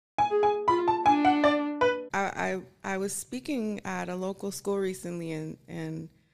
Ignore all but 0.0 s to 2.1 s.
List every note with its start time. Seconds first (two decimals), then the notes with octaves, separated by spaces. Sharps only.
0.18 G#5
0.30 G#4
0.43 G#5
0.68 F4 B5
0.88 A5
1.06 D4 G#5
1.25 F#5
1.44 D5
1.81 B4